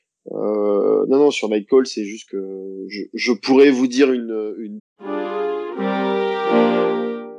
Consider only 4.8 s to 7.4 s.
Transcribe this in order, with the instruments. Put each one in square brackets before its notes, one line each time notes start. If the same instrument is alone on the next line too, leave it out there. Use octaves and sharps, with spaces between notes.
[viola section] G3 D4 F4 G#4
G3 C4 G4 A#4
F3 A#3 D4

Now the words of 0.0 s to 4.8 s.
euh, non non sur Nightcall c'est juste que je, je pourrais vous dire une, une